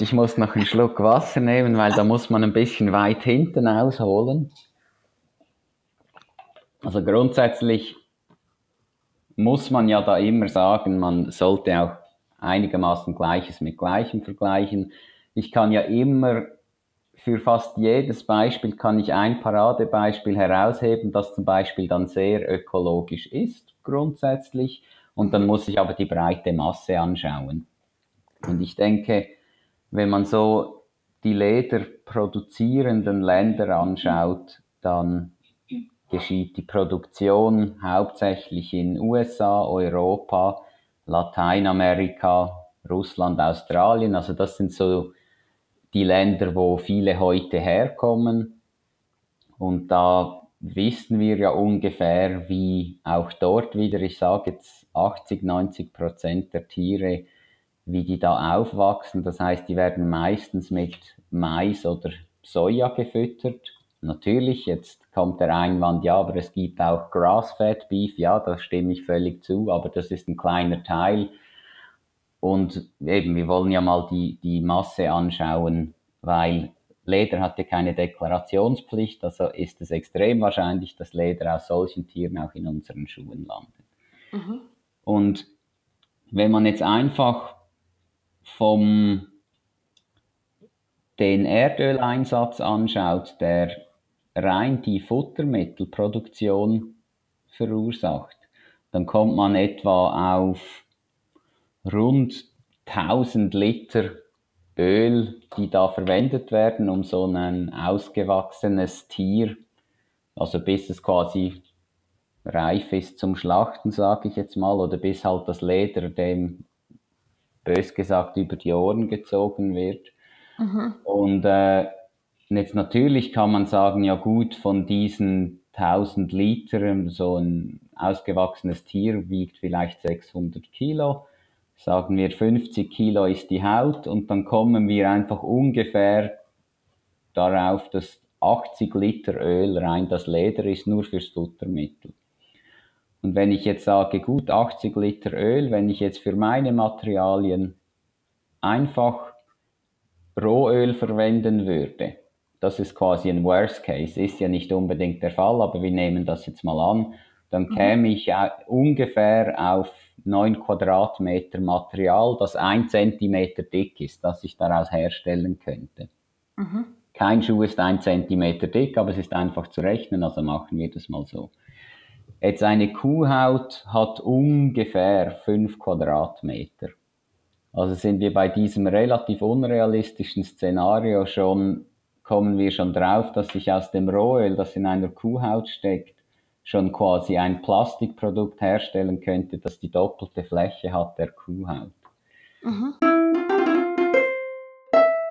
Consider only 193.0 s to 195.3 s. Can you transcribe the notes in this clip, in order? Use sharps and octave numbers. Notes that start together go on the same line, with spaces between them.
E4
F4
G4
F4
E4
F4
F4
C5
E5